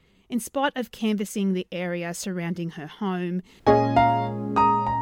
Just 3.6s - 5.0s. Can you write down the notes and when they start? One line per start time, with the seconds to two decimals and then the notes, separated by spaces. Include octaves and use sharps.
3.67 A#2 G#3 C#4 G#4 D#5 G#5
3.96 F5 A#5
4.56 A#5 D#6
4.87 A#5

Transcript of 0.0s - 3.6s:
In spite of canvassing the area surrounding her home,